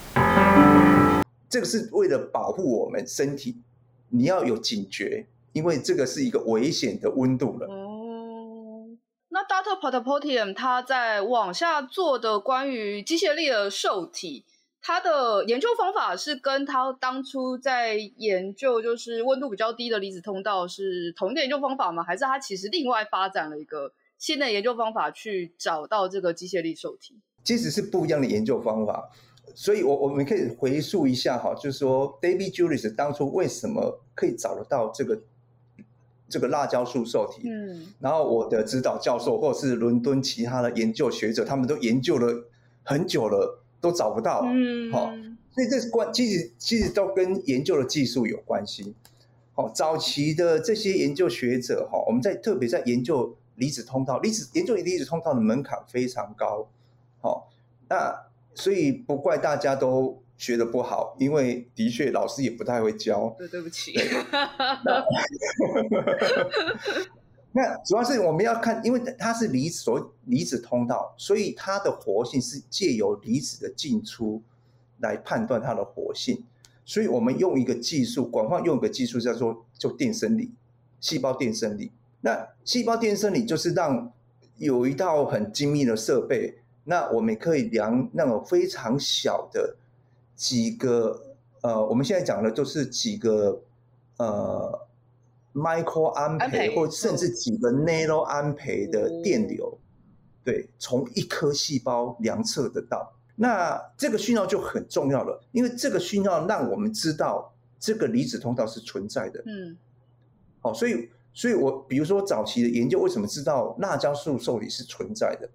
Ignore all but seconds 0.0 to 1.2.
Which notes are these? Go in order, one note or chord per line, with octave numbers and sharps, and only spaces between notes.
F1
G3
D3
F2
F1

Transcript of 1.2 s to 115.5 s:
这个是为了保护我们身体，你要有警觉，因为这个是一个危险的温度了。哦，那 Dr. Patapoutian 他在往下做的关于机械力的受体。他的研究方法是跟他当初在研究就是温度比较低的离子通道是同一个研究方法吗？还是他其实另外发展了一个新的研究方法去找到这个机械力受体？其实是不一样的研究方法，所以我我们可以回溯一下哈，就是说 David Julius 当初为什么可以找得到这个 这个辣椒素受体？嗯，然后我的指导教授或者是伦敦其他的研究学者，他们都研究了很久了。都找不到，嗯，好，所以这是关，其实其实都跟研究的技术有关系。好，早期的这些研究学者，哈，我们在特别在研究离子通道，离子研究离子通道的门槛非常高，好，那所以不怪大家都学得不好，因为的确老师也不太会教。对，对不起。那，那主要是我们要看，因为它是离子所离子通道，所以它的活性是借由离子的进出来判断它的活性。所以我们用一个技术，广泛用一个技术叫做就电生理，细胞电生理。那细胞电生理就是让有一套很精密的设备，那我们可以量那种非常小的几个呃，我们现在讲的都是几个呃 micro 安培，或甚至几个 nano 安培的电流，对，从一颗细胞量测得到。那这个讯号就很重要了，因为这个讯号让我们知道这个离子通道是存在的。嗯，好，所以，所以我比如说早期的研究，为什么知道辣椒素受体是存在的？